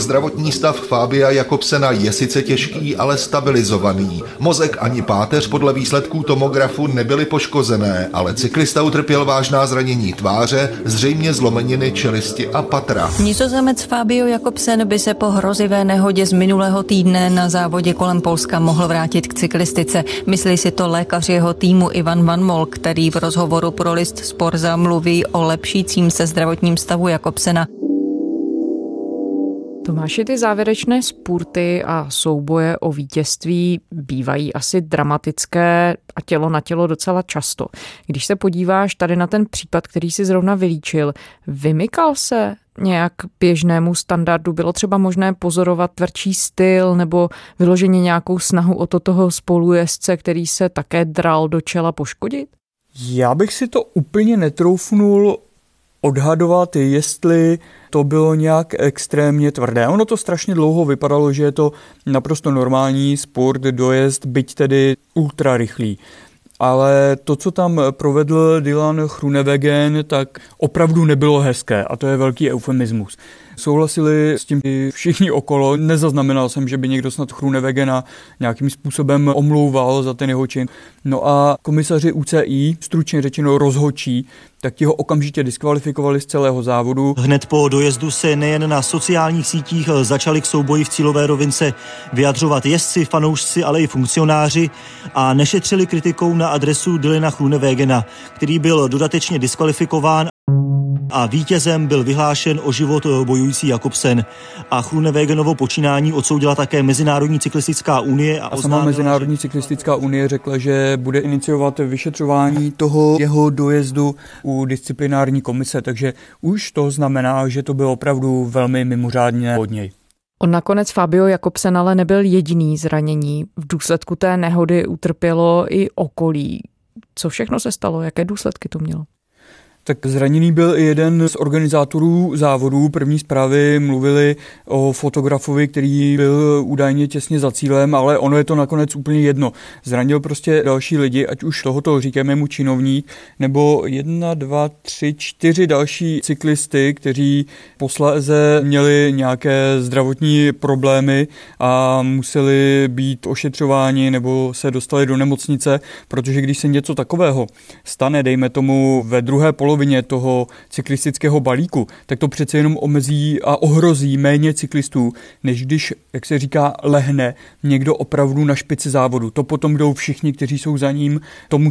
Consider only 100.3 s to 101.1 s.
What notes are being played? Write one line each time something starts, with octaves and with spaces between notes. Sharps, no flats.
C#3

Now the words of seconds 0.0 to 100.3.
zdravotní stav Fábia Jakobsena je sice těžký, ale stabilizovaný. Mozek ani páteř podle výsledků tomografu nebyly poškozené, ale cyklista utrpěl vážná zranění tváře, zřejmě zlomeniny čelisti a patra. Nizozemec Fabio Fabio Jakobsen by se po hrozivé nehodě z minulého týdne na závodě kolem Polska mohl vrátit k cyklistice. Myslí si to lékař jeho týmu Ivan Van Mol, který v rozhovoru pro list Sporza mluví o lepšícím se zdravotním stavu Jakobsena. Tomáši, ty závěrečné spurty a souboje o vítězství bývají asi dramatické a tělo na tělo docela často. Když se podíváš tady na ten případ, který si zrovna vylíčil, vymykal se nějak běžnému standardu? Bylo třeba možné pozorovat tvrdší styl nebo vyloženě nějakou snahu o to toho spolujezdce, který se také dral do čela poškodit? Já bych si to úplně netroufnul odhadovat, jestli to bylo nějak extrémně tvrdé. Ono to strašně dlouho vypadalo, že je to naprosto normální sport, dojezd, byť tedy ultra rychlý. Ale to, co tam provedl Dylan Chrunewegen, tak opravdu nebylo hezké a to je velký eufemismus. Souhlasili s tím i všichni okolo. Nezaznamenal jsem, že by někdo snad Chrunewegena nějakým způsobem omlouval za ten jeho čin. No a komisaři UCI, stručně řečeno rozhočí, tak ti ho okamžitě diskvalifikovali z celého závodu. Hned po dojezdu se nejen na sociálních sítích začali k souboji v cílové rovince vyjadřovat jezdci, fanoušci, ale i funkcionáři a nešetřili kritikou na adresu Dylena Chrunewegena, který byl dodatečně diskvalifikován